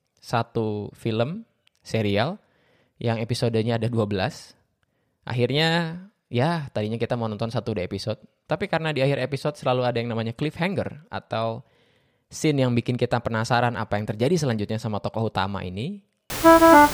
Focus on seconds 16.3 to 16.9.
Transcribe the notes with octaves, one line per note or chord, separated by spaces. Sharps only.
E4
E4
D4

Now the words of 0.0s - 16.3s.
satu film, serial, yang episodenya ada 12. Akhirnya ya tadinya kita mau nonton satu episode, tapi karena di akhir episode selalu ada yang namanya cliffhanger atau scene yang bikin kita penasaran apa yang terjadi selanjutnya sama tokoh utama ini,